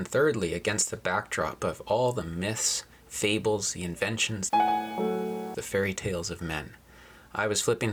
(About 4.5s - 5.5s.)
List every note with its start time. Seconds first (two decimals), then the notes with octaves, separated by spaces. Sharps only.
4.53 A2 G#5
4.60 F#5
4.68 G#5
4.98 F#3 A3